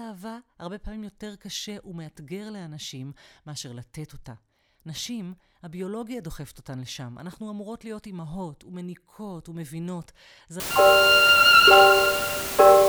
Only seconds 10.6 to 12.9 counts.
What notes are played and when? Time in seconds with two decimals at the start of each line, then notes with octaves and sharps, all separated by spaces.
10.76 G4 A#4 D5 G5 C6 F6
11.67 G4 A#4 D5 G5 C6
12.59 G4 A#4 D5 G5 C6